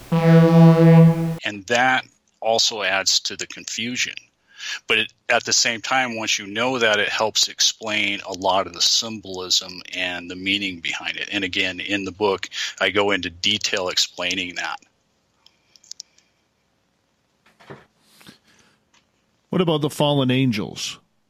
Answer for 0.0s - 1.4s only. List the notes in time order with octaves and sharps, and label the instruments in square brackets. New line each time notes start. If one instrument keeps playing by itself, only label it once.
[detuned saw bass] E3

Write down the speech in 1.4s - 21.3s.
And that also adds to the confusion. But it, at the same time, once you know that, it helps explain a lot of the symbolism and the meaning behind it. And again, in the book, I go into detail explaining that. What about the fallen angels?